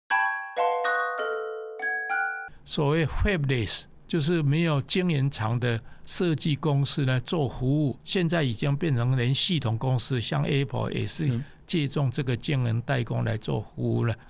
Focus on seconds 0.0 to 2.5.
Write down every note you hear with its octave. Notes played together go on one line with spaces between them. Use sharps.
G5 A5 B5 C#6 G6 G#6
B4 D#5 F5 F#5 A5 C6
C#6 D#6 F#6 G6 A#6
A4 D#5 F6
F#5 G#6
G5 F6 F#6